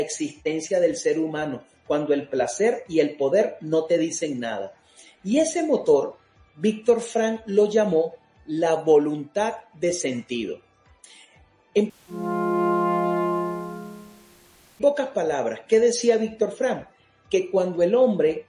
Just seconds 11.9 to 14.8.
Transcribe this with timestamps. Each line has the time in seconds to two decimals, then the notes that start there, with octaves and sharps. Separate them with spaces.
12.10 F3 G#3 F4